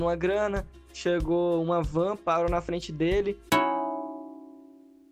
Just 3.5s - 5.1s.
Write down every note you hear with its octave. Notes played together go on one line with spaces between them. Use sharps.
C#4 D#4 E4 F#4 C#5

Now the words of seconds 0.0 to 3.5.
uma grana, chegou uma van, parou na frente dele,